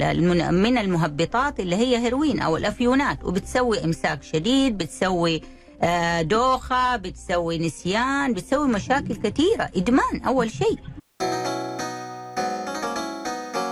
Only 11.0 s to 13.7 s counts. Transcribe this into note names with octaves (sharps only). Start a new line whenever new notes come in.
B2 F#3 E4
D#4
C#4 E4
B3 D#4
G#2 F#3 B3
C#4
D#4
A#3 C#4
C#4 E4
B3 D#4
F#3 A#3 C#4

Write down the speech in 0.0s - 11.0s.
من المهبطات اللي هي هيروين أو الأفيونات وبتسوي إمساك شديد بتسوي دوخة بتسوي نسيان بتسوي مشاكل كثيرة إدمان أول شيء.